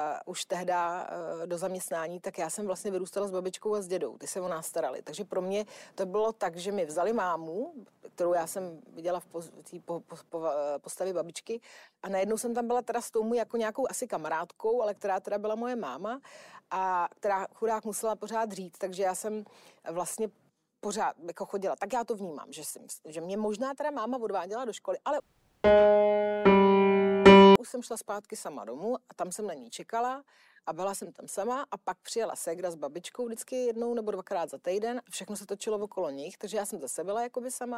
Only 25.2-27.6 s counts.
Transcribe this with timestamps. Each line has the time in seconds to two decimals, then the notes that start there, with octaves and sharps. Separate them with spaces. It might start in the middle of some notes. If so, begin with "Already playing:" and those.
25.64 G#3
26.45 G3
27.26 G3